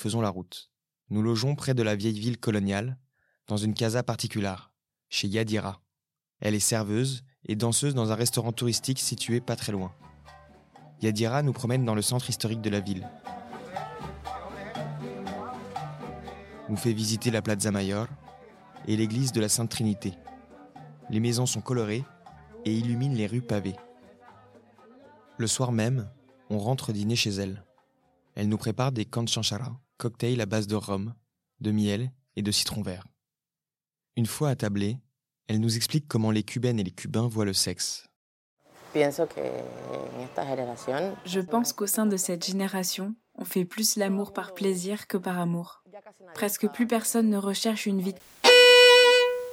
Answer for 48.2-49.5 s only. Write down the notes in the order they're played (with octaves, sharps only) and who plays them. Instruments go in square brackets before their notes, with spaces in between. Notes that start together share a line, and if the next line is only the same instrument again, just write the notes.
[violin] B4